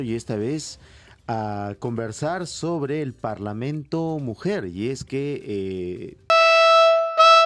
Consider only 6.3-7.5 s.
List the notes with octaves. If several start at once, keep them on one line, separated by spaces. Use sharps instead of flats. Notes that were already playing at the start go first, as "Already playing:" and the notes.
Already playing: E5
E5